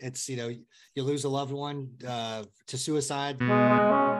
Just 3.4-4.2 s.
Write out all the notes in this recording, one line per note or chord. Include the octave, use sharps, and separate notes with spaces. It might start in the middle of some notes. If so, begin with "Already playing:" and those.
Already playing: B2
G#3
G#3
C#4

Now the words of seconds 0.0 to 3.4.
It's you know you lose a loved one to suicide.